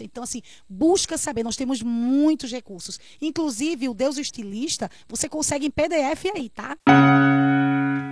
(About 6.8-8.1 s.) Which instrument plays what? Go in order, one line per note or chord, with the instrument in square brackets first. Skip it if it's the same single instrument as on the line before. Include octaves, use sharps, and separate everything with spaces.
[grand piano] C#3 F#5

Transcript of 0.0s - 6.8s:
Então, assim, busca saber. Nós temos muitos recursos. Inclusive, o Deus Estilista, você consegue em PDF aí, tá?